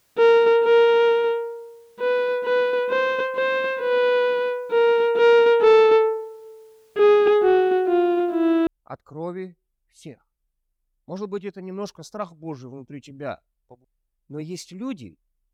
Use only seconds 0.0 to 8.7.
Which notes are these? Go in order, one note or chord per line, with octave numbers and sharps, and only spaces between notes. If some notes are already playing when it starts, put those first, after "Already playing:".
A#4
A#4
B4
B4
C5
C5
B4
A#4
A#4
A4
G#4
F#4
F4
E4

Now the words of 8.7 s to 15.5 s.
от крови всех. Может быть, это немножко страх Божий внутри тебя. Но есть люди,